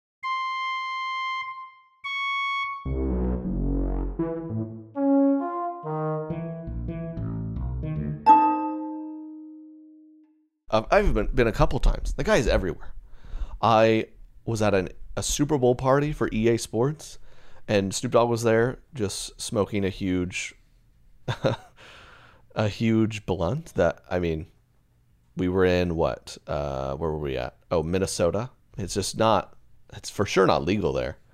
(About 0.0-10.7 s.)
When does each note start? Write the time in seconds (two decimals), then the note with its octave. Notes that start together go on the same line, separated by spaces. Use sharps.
0.23 C6
2.04 C#6
2.85 C2
3.10 B1
3.45 F#1
4.19 E3
4.50 A2
4.96 C#4
5.40 F4
5.84 D#3
6.30 E3
6.67 A#1
6.88 E3
7.17 A1
7.56 B1
7.83 D#3
7.96 D2
8.26 D#4 C5 A5